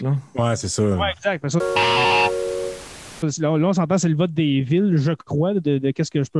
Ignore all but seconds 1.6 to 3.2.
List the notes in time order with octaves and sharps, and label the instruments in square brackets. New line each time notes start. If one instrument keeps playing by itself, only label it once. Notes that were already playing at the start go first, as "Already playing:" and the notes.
Already playing: [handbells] F#4 A#4 C#5
[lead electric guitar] G#2
A#2
B2
F#2
G#2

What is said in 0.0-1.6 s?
Là. Ouais, c'est ça. Ouais, exact.